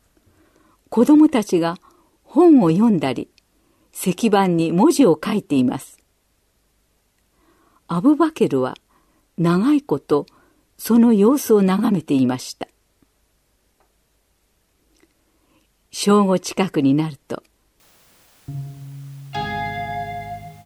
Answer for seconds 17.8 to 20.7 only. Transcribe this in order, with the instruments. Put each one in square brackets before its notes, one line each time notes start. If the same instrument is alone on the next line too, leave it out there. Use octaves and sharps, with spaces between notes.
[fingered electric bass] C#3
[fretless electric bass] G#1 E2 [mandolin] G#4 [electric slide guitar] F5